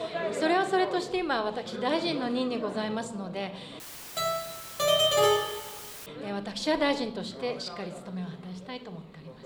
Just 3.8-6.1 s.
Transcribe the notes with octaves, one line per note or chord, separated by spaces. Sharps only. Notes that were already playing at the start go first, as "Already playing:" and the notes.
E5
D5
D#5
D#5
D5
G#4
A4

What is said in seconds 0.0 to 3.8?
それはそれとして今、私、大臣の任にございますので、